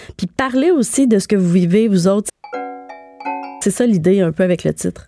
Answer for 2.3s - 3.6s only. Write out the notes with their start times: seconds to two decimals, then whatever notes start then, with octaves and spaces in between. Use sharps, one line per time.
2.44 G#5
2.53 C#4 F#4 B4 D5 F#5
2.89 E5 G#5
3.20 G#5
3.25 C#4 F#4 C#5 F#5 A5
3.43 G#5 B5